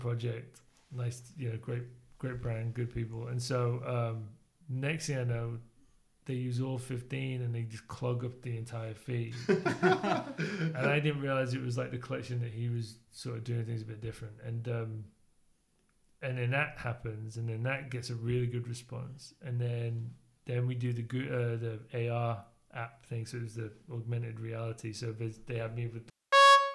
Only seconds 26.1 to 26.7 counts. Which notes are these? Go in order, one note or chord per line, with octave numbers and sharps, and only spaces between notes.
C#5